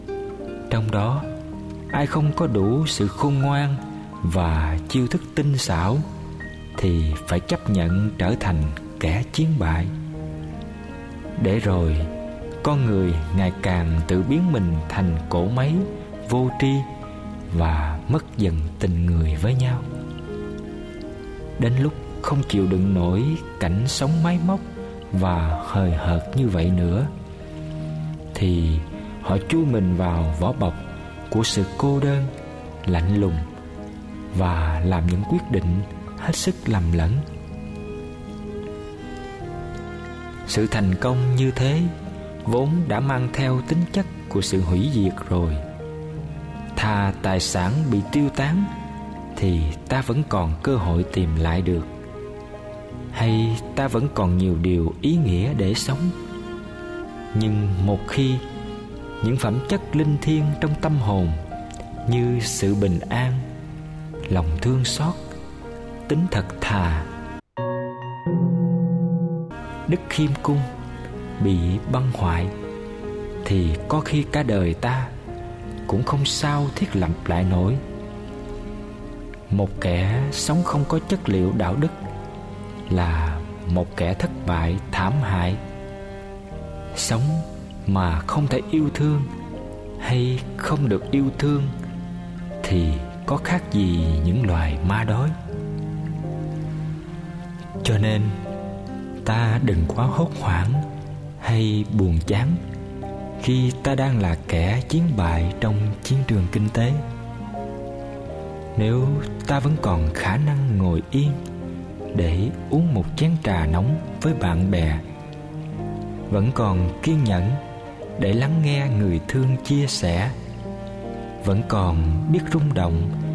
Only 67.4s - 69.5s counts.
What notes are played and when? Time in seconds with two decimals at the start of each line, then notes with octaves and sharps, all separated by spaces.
67.57 B2 C#5 A#5
68.02 A#5
68.26 C3 E3 F3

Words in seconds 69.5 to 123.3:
đức khiêm cung bị băng hoại, thì có khi cả đời ta cũng không sao thiết lập lại nổi. Một kẻ sống không có chất liệu đạo đức là một kẻ thất bại thảm hại. Sống mà không thể yêu thương hay không được yêu thương thì có khác gì những loài ma đói. Cho nên ta đừng quá hốt hoảng hay buồn chán khi ta đang là kẻ chiến bại trong chiến trường kinh tế? Nếu ta vẫn còn khả năng ngồi yên để uống một chén trà nóng với bạn bè, vẫn còn kiên nhẫn để lắng nghe người thương chia sẻ, vẫn còn biết rung động